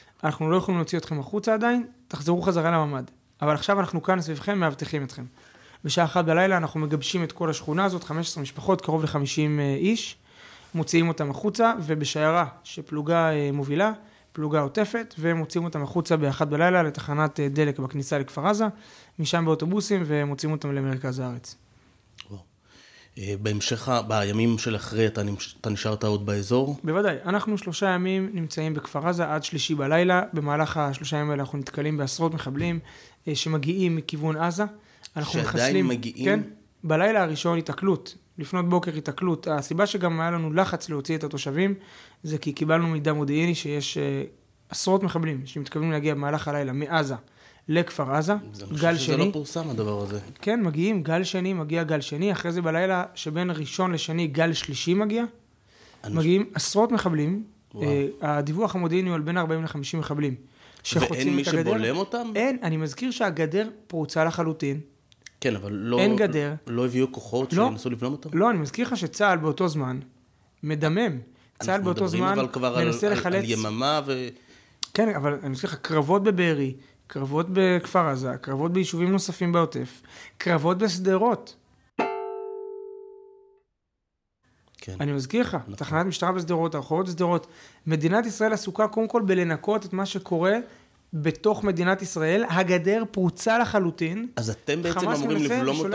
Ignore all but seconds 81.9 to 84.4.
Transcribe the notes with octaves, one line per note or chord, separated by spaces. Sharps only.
G4 A4 F5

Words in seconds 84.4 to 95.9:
כן. אני מזכיר לך, נכון. תחנת משטרה בשדרות, הרחובות בשדרות. מדינת ישראל עסוקה קודם כל בלנקות את מה שקורה בתוך מדינת ישראל, הגדר פרוצה לחלוטין. אז אתם בעצם אמורים לבלום ושולח...